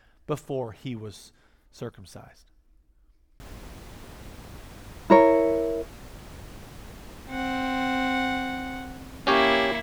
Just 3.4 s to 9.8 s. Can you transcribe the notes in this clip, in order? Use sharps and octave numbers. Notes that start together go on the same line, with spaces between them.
E4 A#4 C#5
C4 F#5
A#3 C#4 E4 G4 C#5